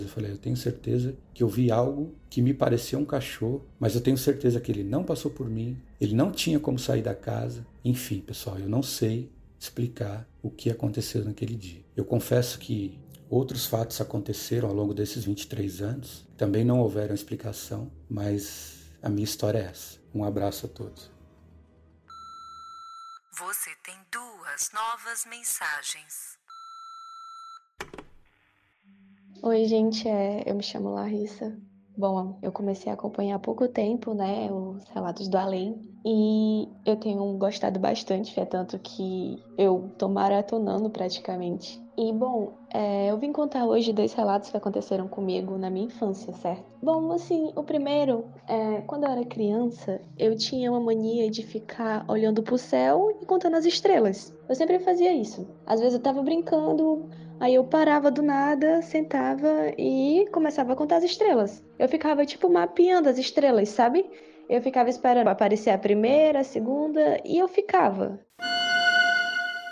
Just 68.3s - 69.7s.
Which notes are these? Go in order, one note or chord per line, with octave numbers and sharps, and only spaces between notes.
F5 F#6